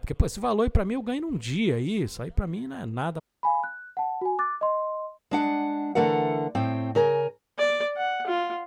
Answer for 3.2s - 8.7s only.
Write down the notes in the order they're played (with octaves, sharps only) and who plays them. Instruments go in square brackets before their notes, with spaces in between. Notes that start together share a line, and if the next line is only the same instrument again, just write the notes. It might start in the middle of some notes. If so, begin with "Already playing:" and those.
[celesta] F5 G#5 B5
F#6
F#5 A5
F#4 G#5
D6 F#6 A6
D#5 C6
[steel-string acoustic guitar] G#3 D4 F#5
D3 E3 A3 A#4 F#5
A2 C4 G5
C#3 A#4 G#5
[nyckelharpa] D5
F#5
F4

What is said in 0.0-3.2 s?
Porque, pô, esse valor aí pra mim eu ganho num dia. Isso aí pra mim não é nada.